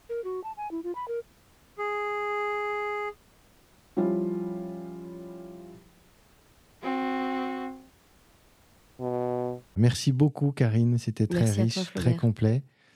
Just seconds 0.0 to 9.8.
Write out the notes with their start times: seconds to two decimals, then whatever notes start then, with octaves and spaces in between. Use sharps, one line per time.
0.09 A#4
0.24 F#4
0.44 A5
0.57 G#5
0.71 E4
0.84 F4
0.95 B5
1.08 A#4
1.78 G#4
3.97 F3 G3 C#4 E4 F4
6.83 C4 F#4
9.00 B2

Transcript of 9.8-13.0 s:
Merci beaucoup, Karine. C'était très Merci riche, toi, très complet.